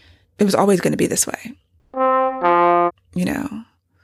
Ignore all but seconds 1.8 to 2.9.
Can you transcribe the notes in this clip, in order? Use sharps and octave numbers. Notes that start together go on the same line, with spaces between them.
C4
F3